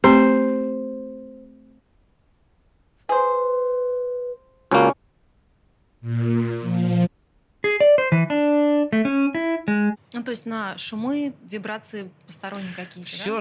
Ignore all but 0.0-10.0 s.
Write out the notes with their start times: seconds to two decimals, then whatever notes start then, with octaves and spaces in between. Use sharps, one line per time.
0.04 A3 C4 G4 C5
3.09 G#4 B4 C5
4.71 C#2 A#3 C#4 D4 F#4
6.01 A#2
6.60 F3
7.64 G#4
7.80 D5
7.98 C5
8.12 E3
8.30 D4
8.93 A3
9.05 C#4
9.35 E4
9.68 G#3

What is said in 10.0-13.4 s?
Ну, то есть на шумы, вибрации посторонние какие-то, Все, да?